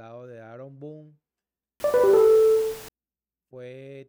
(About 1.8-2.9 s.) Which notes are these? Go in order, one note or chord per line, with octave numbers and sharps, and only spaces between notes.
D5
B4
G4
A4